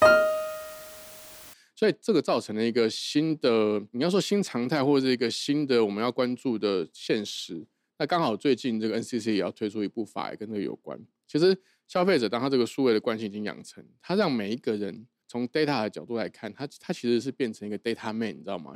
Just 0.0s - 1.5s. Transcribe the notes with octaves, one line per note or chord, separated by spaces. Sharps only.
D#5 F6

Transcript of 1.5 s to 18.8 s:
所以这个造成了一个新的，你要说新常态或者是一个新的我们要关注的现实。那刚好最近这个 NCC 也要推出一部法，也跟这个有关。其实消费者当他这个数位的惯性已经养成，他让每一个人。从 data 的角度来看，它它其实是变成一个 data man，你知道吗？